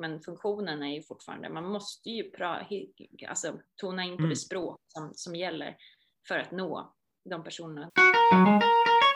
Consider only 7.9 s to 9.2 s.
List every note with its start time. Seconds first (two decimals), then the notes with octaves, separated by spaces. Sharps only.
7.98 F#4
8.14 A#4
8.32 F#3
8.46 G#3
8.61 A#4
8.86 A#4
9.02 C#5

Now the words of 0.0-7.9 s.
men funktionen är ju fortfarande, man måste ju pra, alltså, tona in på Mm. det språk som, som gäller för att nå de personer